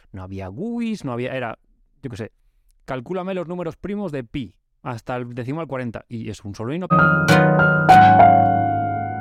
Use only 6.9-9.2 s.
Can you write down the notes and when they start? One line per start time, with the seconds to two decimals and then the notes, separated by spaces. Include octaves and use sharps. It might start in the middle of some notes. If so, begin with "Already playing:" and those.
Already playing: F2 D#3 F#3 D#6
6.99 F6
7.28 D#3 F#3 B3 F4 F#6
7.59 F6
7.89 G#2 F#3 C#4 F4 F#5
8.19 F5